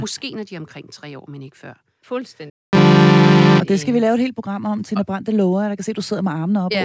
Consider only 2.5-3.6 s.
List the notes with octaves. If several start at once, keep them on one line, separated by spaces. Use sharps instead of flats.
D3 F3 G3